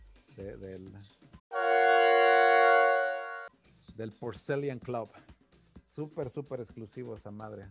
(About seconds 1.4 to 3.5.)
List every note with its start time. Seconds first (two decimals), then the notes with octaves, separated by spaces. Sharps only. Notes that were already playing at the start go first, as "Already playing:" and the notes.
1.53 F4 A#4 C#5 F5 F#5